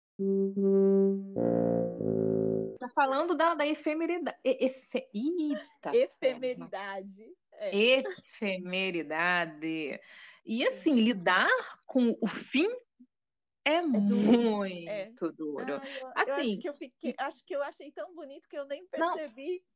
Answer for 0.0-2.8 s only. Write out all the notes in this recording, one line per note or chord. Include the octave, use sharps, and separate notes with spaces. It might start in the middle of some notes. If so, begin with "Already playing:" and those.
G3
G3
A#1
A1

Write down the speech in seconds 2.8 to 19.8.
Tá falando da, da efemeridade. Efe... Eita, efemeridade. É. Efemeridade. E assim, lidar com o fim é, é muito é. duro. Eu, assim, eu acho, que eu fiquei, acho que eu achei tão bonito que eu nem percebi.